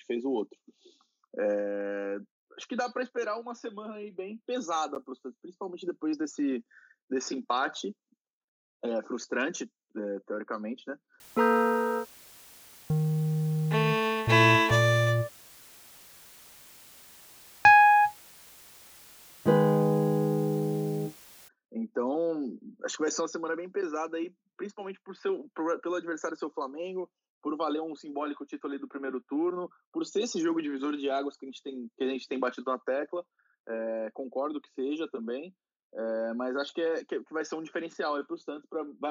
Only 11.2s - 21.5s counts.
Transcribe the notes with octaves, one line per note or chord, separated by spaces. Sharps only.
A#3 A4 B4 A#5 D#6 G6
D#3
A3
A#2 A3 E4
A#2 D5
G#5
D#3 G#3 B4